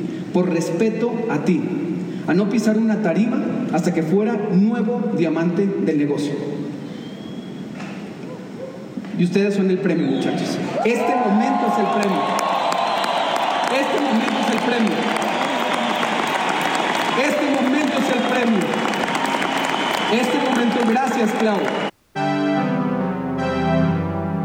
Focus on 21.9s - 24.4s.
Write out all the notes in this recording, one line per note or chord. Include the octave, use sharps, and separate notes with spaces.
D3 G3 D4 E5 G5
E2 C3 G3 B3
E2 C3 F#3
E2 C3 E3 G3 C4 E5 G5
F#2 E3 G3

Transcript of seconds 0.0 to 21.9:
por respeto a ti, a no pisar una tarima hasta que fuera nuevo diamante del negocio. Y ustedes son el premio, muchachos. Este momento es el premio. Este momento es el premio. Este momento es el premio. Este momento, gracias, Clau.